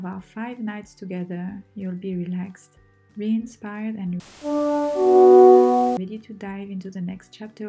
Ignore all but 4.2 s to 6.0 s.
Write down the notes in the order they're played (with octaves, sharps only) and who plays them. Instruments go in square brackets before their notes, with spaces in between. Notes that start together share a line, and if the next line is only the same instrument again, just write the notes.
[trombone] D4
[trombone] B3 [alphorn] F#4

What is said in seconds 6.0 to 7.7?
ready to dive into the next chapter